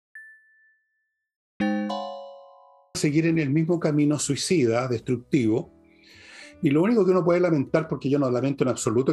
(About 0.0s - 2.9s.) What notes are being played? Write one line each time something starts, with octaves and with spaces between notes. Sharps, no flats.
A6
G#3 D#4 C5 G5 A6
C#5 F5 F#5 G#5 B5 C6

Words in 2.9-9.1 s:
seguir en el mismo camino suicida, destructivo. Y lo único que uno puede lamentar, porque yo no lamento en absoluto